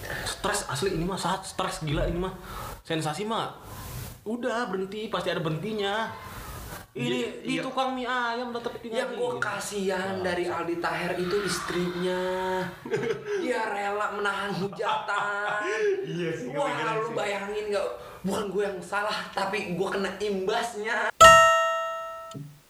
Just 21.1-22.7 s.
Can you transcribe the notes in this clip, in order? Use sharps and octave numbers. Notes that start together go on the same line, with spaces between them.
E5 A#5